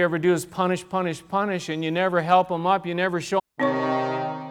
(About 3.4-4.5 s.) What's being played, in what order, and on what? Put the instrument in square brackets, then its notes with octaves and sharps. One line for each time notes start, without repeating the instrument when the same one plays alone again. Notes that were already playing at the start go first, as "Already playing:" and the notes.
[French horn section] C3 D#3 [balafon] C4 C#5 C#6